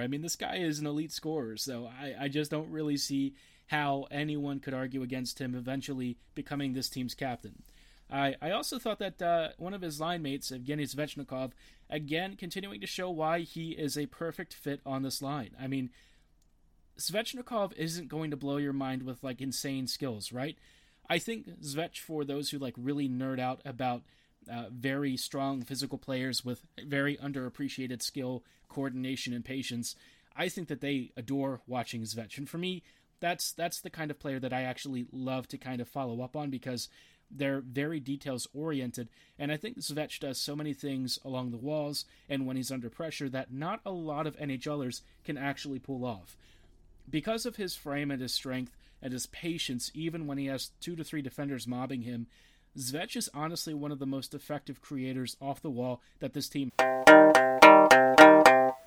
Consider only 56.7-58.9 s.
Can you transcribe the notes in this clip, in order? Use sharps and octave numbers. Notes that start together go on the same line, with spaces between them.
C3
D#3 G3
C3
D#3 G3
C3
D#3 G3
C3